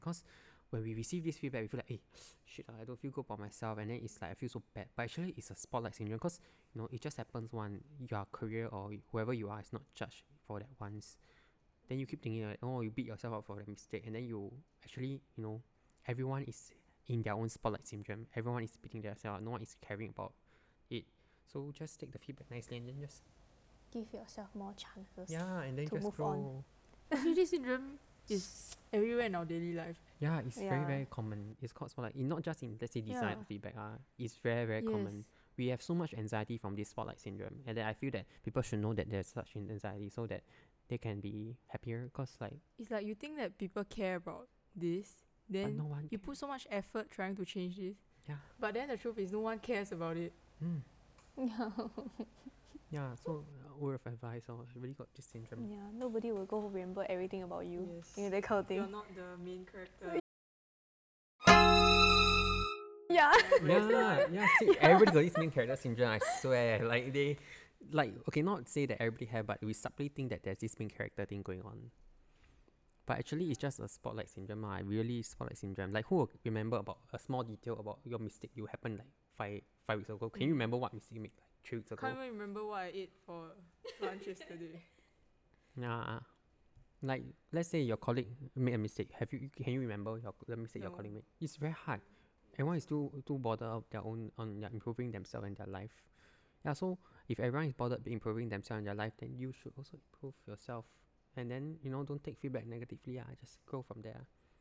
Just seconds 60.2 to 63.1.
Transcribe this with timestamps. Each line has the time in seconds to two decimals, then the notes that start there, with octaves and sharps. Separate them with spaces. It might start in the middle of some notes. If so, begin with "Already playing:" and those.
61.47 F1 F#3 F4 G#4 D#6 E6